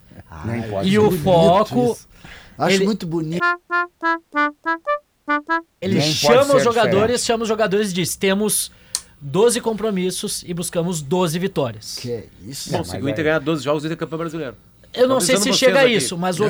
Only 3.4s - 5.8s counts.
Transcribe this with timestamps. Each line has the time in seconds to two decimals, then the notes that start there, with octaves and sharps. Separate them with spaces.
3.42 F4
3.72 F4
4.03 E4
4.36 D4
4.66 E4
4.88 D5
5.29 D4
5.50 E4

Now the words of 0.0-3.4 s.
Nem pode e o foco. Acho ele- muito bonito.